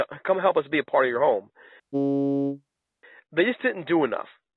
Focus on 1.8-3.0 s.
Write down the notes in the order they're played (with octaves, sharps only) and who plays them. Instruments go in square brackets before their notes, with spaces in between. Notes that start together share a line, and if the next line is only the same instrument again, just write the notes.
[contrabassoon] C#3